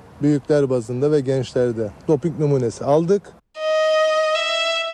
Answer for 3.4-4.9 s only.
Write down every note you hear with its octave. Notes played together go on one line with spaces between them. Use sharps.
D#5
E5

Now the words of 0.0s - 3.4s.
büyükler bazında ve gençlerde doping numunesi aldık